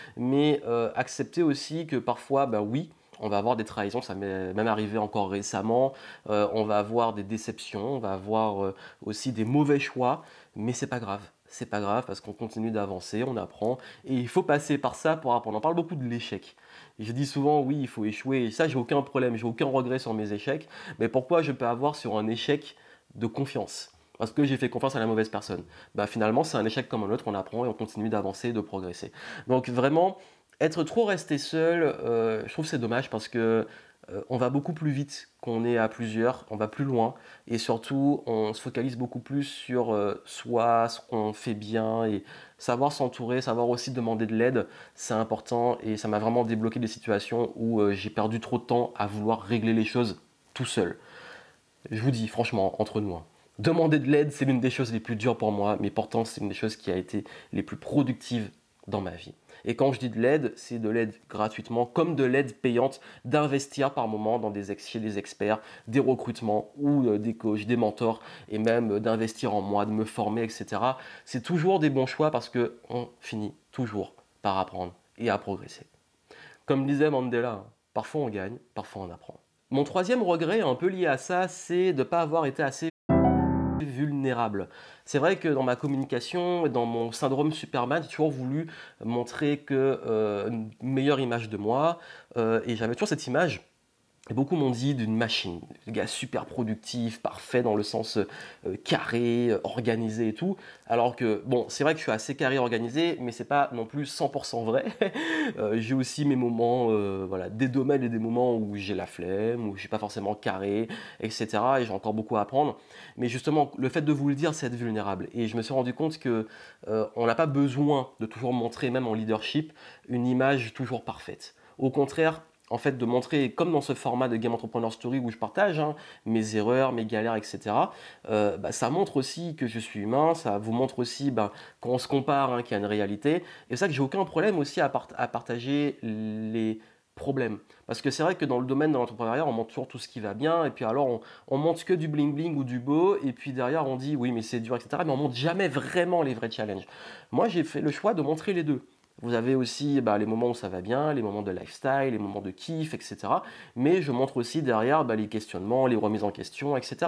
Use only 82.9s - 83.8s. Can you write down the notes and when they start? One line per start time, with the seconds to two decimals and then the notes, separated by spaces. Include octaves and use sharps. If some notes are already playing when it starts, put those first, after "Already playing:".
83.09 E1 E2 C3 G3 C4 E5
83.24 F#5
83.38 A5